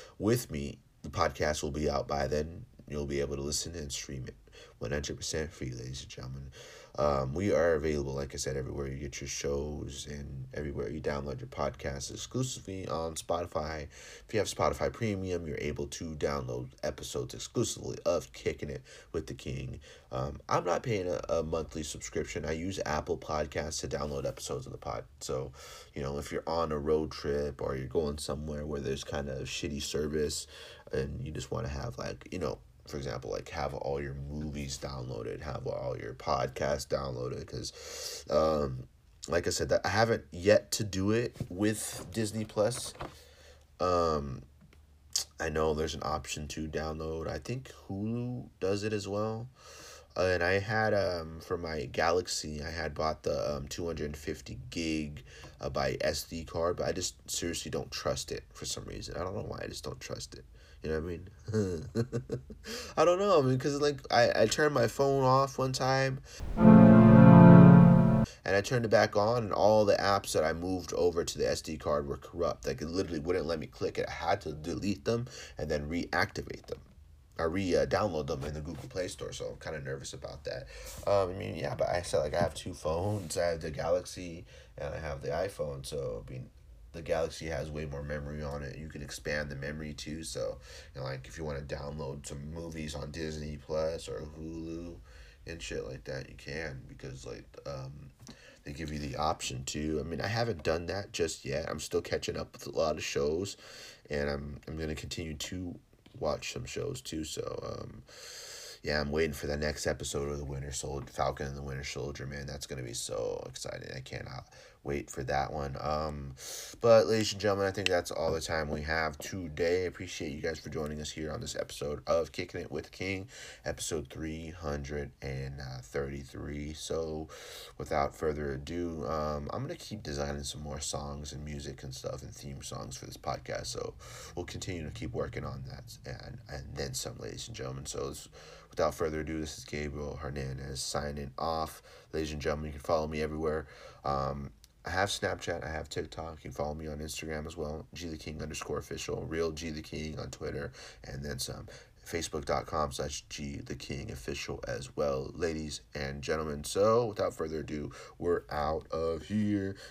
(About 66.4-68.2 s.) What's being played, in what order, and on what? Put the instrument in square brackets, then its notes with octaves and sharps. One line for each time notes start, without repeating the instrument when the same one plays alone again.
[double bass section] A#2 C#3 F3 A3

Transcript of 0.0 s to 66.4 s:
with me, the podcast will be out by then. You'll be able to listen and stream it. 100% free, ladies and gentlemen. Um, we are available, like I said, everywhere you get your shows and everywhere you download your podcasts exclusively on Spotify. If you have Spotify Premium, you're able to download episodes exclusively of Kicking It with the King. Um, I'm not paying a, a monthly subscription. I use Apple Podcasts to download episodes of the pod. So, you know, if you're on a road trip or you're going somewhere where there's kind of shitty service and you just want to have, like, you know, for example, like have all your movies downloaded, have all your podcasts downloaded, because, um, like I said, that I haven't yet to do it with Disney Plus. Um, I know there's an option to download. I think Hulu does it as well. Uh, and I had um for my Galaxy, I had bought the um two hundred and fifty gig uh, by SD card, but I just seriously don't trust it for some reason. I don't know why. I just don't trust it. You know what I mean? I don't know. I mean, because like I, I turned my phone off one time